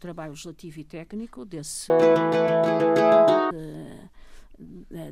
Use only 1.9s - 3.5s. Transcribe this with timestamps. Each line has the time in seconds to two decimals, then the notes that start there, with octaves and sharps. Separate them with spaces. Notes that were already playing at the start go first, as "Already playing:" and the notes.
Already playing: E3 B3 F#4
1.99 A3 E4 B4
2.16 E3
2.32 A3 E4 B4
2.48 E3
2.64 A3 E4 G#4
2.80 E3
2.96 A3 E4 G#4
3.12 G#3
3.28 D#4 F#4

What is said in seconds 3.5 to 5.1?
uh,